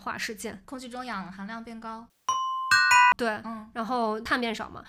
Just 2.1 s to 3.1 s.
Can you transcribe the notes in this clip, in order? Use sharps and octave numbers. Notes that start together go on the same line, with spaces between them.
C6
D6 F#6 G6 A#6 E7
B5 B6 D#7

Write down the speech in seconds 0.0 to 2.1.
化事件，空气中氧含量变高。